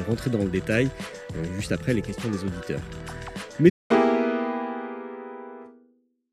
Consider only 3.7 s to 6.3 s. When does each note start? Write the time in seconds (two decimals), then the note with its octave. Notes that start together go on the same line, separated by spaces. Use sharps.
3.90 A#3 B3 E4 G4 G#4 B4